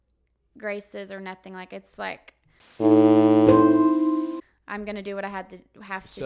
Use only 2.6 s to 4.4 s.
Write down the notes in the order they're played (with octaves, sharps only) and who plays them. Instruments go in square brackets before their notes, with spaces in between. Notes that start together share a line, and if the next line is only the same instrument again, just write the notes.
[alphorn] A2 [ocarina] D#4
[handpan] E4 C5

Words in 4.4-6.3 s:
I'm gonna do what I had to have to do.